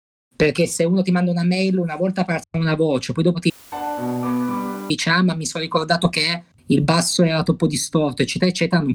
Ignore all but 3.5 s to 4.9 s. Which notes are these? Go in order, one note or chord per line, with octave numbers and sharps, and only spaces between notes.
D4 F#5 A5
B2
B3 B5 D6
G3 B5 D6
D4